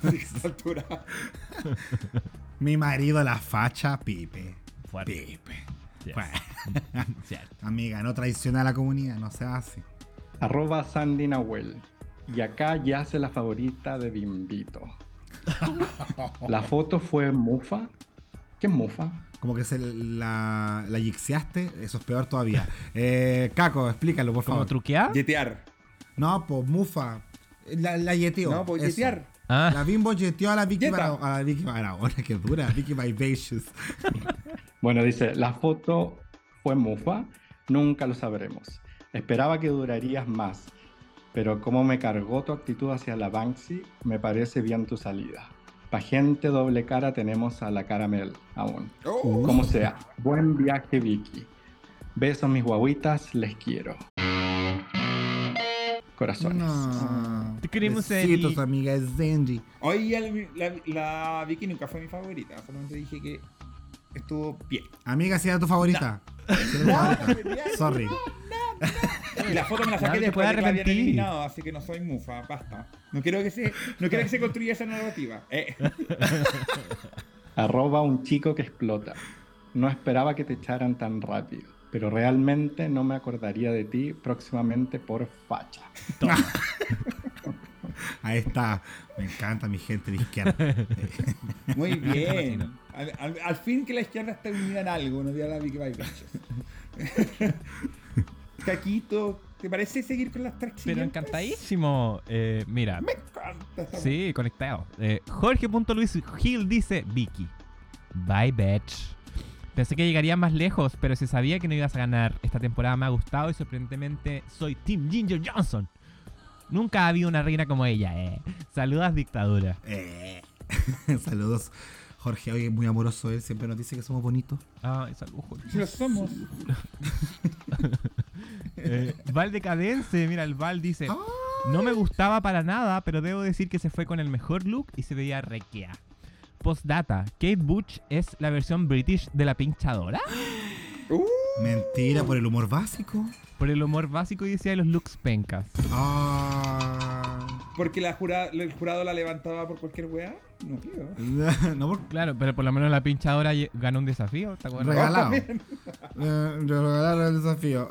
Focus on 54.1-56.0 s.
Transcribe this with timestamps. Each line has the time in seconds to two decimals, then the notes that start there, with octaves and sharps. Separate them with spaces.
54.18 F#2
54.95 F#3 B3
55.56 A#4 F5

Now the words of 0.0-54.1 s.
Sí, a esta altura. Mi marido la facha, Pipe. Fuerte. Pipe. Yes. Bueno, Cierto. amiga, no traiciona a la comunidad, no se hace. Arroba Sandy Nahuel. Y acá yace la favorita de Bimbito. La foto fue Mufa. ¿Qué es Mufa? Como que se la, la yixiaste, eso es peor todavía. Eh, Caco, explícalo, por ¿Cómo favor. truquear? Yetear. No, pues mufa. La, la yeteó. No, pues yetear. Ah. La bimbo yeteó a la Vicky Yeta. Barahona. A la Vicky Barahona, que dura. Vicky Vivacious. Bueno, dice, la foto fue Mufa. Nunca lo sabremos. Esperaba que durarías más. Pero como me cargó tu actitud hacia la Banksy, me parece bien tu salida. Pa' gente doble cara tenemos a la caramel aún. Oh. Como sea, buen viaje Vicky. Besos mis guaguitas, les quiero.